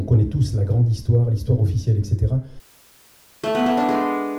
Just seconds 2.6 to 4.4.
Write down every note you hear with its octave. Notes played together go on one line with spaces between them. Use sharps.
A3
B3
A3
D4
G#3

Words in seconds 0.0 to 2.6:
On connaît tous la grande histoire, l'histoire officielle, etc.